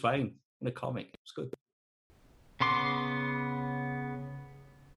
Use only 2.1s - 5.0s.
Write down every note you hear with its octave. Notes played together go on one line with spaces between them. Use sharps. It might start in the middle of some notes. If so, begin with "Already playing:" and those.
C#3 B3 C6 D6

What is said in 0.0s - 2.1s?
Wayne in a comic. It's good.